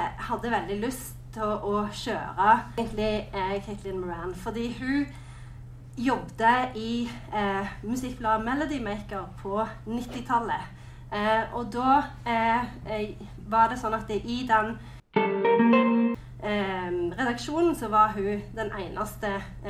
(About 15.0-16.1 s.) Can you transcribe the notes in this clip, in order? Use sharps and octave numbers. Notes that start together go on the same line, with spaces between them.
G3 A4
A#4
A#3
C5